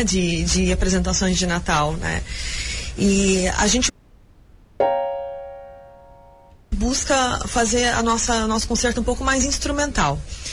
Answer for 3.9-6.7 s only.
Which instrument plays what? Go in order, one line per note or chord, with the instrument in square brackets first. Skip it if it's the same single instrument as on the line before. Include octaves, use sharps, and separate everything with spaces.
[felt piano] C#5 F5 G5 A#5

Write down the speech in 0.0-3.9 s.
de, de apresentações de Natal, né. E a gente